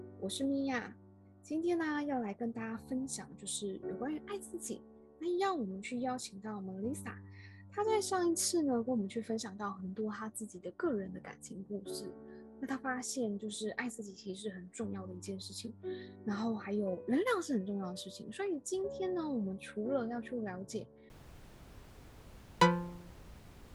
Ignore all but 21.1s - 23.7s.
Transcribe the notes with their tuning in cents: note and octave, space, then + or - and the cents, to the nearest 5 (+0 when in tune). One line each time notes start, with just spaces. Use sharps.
F3 +0 B4 +20 B5 +0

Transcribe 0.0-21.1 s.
我是米娅，今天呢要来跟大家分享，就是有关于爱自己。那要我们去邀请到 Melissa，她在上一次呢跟我们去分享到很多她自己的个人的感情故事。那他发现，就是爱自己其实是很重要的一件事情，然后还有能量是很重要的事情。所以今天呢，我们除了要去了解，